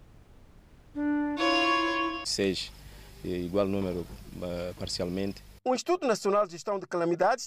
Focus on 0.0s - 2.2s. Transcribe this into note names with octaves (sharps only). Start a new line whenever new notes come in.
D4
E4 F4 C#5